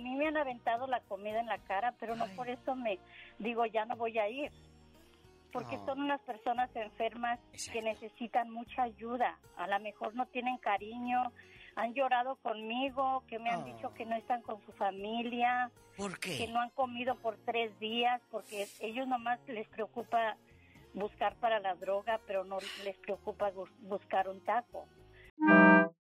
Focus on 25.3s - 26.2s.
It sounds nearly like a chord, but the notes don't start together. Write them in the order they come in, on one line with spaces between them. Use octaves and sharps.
D#4 F#3 G#3 G4 E3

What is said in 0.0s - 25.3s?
mí me han aventado la comida en la cara, pero no por eso me digo ya no voy a ir. Porque son unas personas enfermas que necesitan mucha ayuda. A lo mejor no tienen cariño, han llorado conmigo, que me han dicho ah. que no están con su familia, ¿Por qué? que no han comido por tres días, porque ellos nomás les preocupa buscar para la droga, pero no les preocupa buscar un taco.